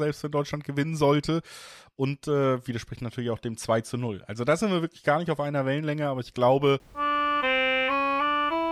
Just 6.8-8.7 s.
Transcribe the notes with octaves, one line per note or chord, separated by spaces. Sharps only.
D4
C4
C#4
D4
E4